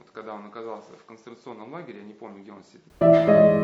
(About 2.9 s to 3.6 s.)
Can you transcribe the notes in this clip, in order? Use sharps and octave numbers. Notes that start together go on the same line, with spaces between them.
E3 D5 E5
G#3 C#5 D#5